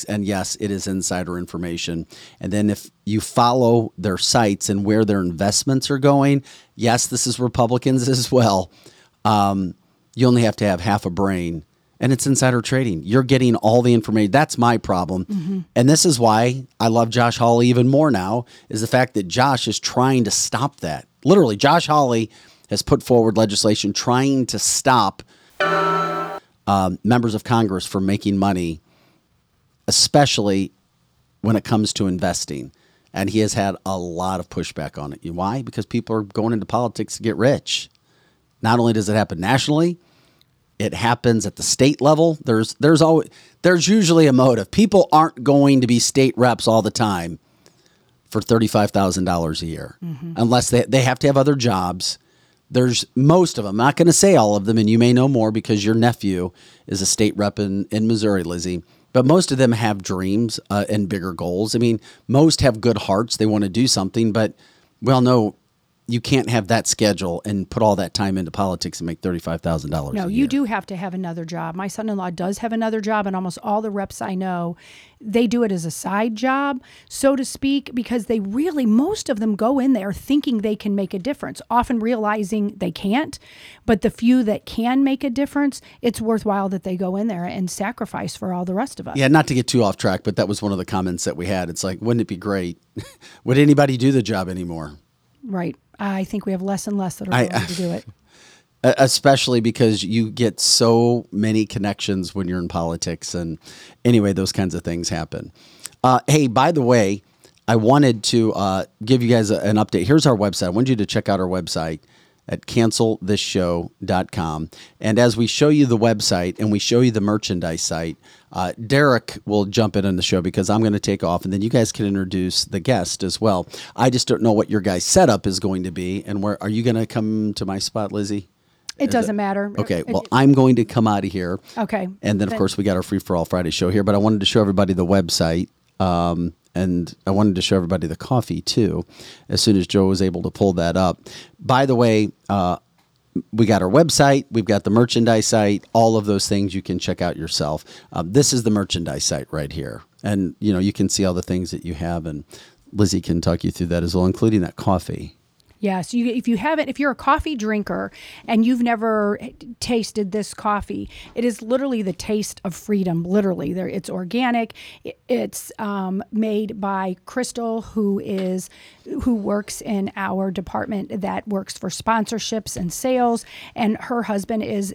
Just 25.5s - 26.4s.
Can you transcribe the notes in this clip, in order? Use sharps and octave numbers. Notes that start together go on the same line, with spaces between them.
E2 G#2 G4 D5 E6 F#6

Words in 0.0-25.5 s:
And yes, it is insider information. And then if you follow their sites and where their investments are going, yes, this is Republicans as well. Um, you only have to have half a brain and it's insider trading. You're getting all the information. That's my problem. And this is why I love Josh Hawley even more now is the fact that Josh is trying to stop that. Literally, Josh Hawley has put forward legislation trying to stop